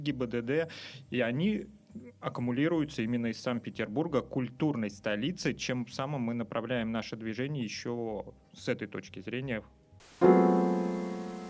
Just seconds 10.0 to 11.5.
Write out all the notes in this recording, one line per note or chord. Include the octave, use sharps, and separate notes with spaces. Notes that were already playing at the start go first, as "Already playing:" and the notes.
F#3 G#3 A3 B3 C4 F4